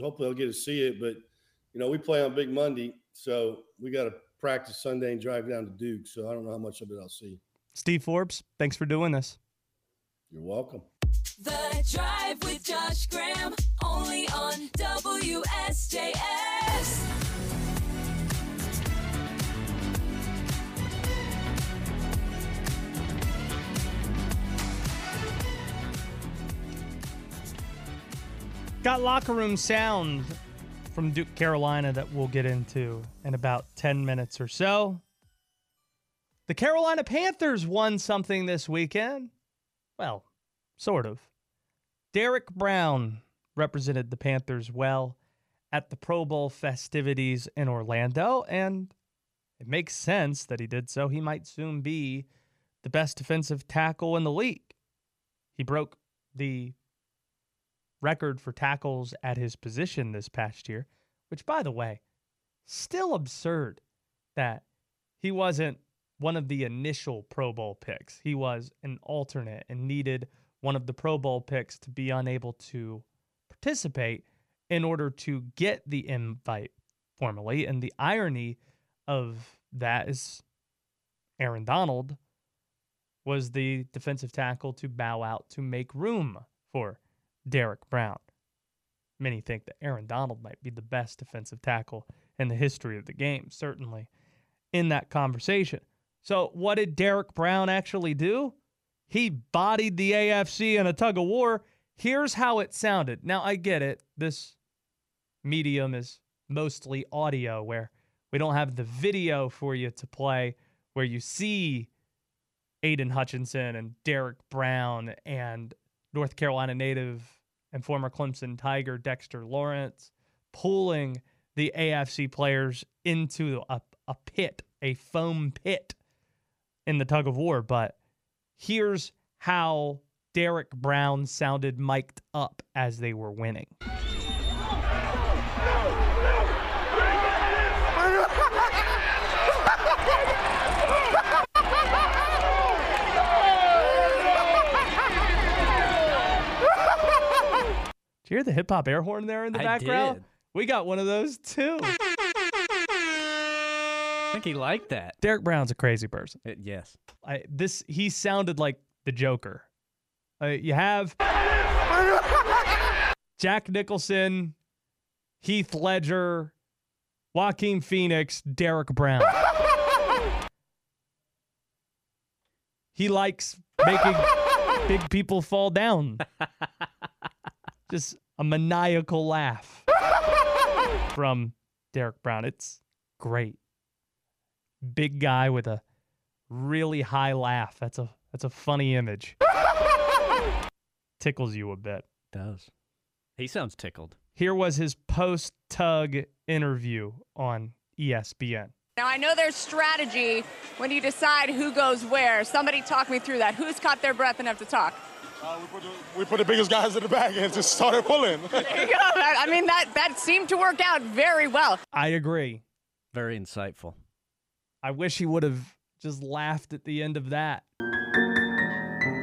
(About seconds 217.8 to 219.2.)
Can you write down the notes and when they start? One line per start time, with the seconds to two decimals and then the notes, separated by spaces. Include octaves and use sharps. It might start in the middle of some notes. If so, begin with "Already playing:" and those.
Already playing: A#2 F#3 A#3 G6
217.93 G#6
218.14 F#3 A#3 A6
218.36 A6
218.58 E1 A#6
219.01 C3 B6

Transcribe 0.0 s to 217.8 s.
Hopefully, I'll get to see it. But you know, we play on Big Monday, so we got to practice Sunday and drive down to Duke. So I don't know how much of it I'll see. Steve Forbes, thanks for doing this. You're welcome. The Drive with Josh Graham, only on WSJS. Got locker room sound from Duke Carolina that we'll get into in about 10 minutes or so. The Carolina Panthers won something this weekend. Well, sort of. Derrick Brown represented the Panthers well at the Pro Bowl festivities in Orlando, and it makes sense that he did so. He might soon be the best defensive tackle in the league. He broke the record for tackles at his position this past year, which, by the way, still absurd that he wasn't one of the initial Pro Bowl picks. He was an alternate and needed one of the Pro Bowl picks to be unable to participate in order to get the invite formally. And the irony of that is Aaron Donald was the defensive tackle to bow out to make room for Derrick Brown. Many think that Aaron Donald might be the best defensive tackle in the history of the game, certainly in that conversation. So, what did Derrick Brown actually do? He bodied the AFC in a tug of war. Here's how it sounded. Now, I get it. This medium is mostly audio, where we don't have the video for you to play, where you see Aidan Hutchinson and Derrick Brown and North Carolina native and former Clemson Tiger Dexter Lawrence pulling the AFC players into a, a pit, a foam pit in the tug of war. But here's how Derrick Brown sounded mic'd up as they were winning. Did you hear the hip hop air horn there in the I background? did. We got one of those too. I think he liked that. Derrick Brown's a crazy person. Uh, yes. I, this he sounded like the Joker. Uh, you have Jack Nicholson, Heath Ledger, Joaquin Phoenix, Derrick Brown. he likes making big people fall down. Just a maniacal laugh from Derrick Brown. It's great. Big guy with a really high laugh. That's a that's a funny image. Tickles you a bit. Does. He sounds tickled. Here was his post tug interview on ESPN. Now, I know there's strategy when you decide who goes where. Somebody talk me through that. Who's caught their breath enough to talk? Uh, we, put the, we put the biggest guys in the back and just started pulling. There you go. I I mean, that, that seemed to work out very well. I agree. Very insightful. I wish he would have just laughed at the end of that